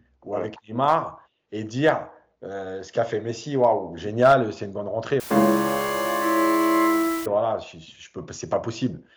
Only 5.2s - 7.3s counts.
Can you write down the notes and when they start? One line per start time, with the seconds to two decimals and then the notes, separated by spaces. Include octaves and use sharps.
5.31 C#2 C#3 E3 C#5 D5 C6
6.22 E4